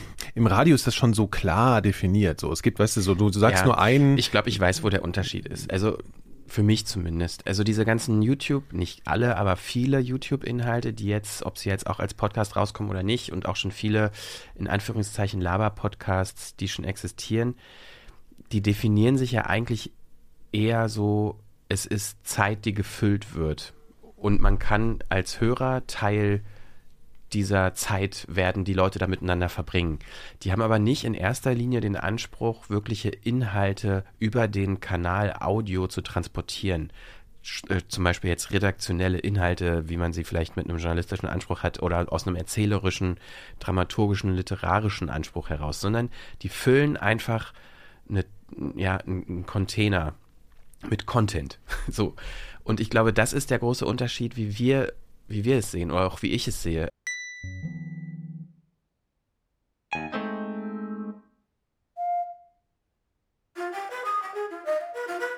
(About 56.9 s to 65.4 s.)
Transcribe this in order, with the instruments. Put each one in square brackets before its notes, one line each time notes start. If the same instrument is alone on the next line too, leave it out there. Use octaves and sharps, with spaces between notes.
[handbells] B6
[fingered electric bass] F#2
D#3 F3 B3
[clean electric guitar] D#2 G#5
G#3 A3 C4 D#4
[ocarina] F5
[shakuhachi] F4
G5
B4
D#6
G5
G#4
F4
D#5
F5
B4
F4
B4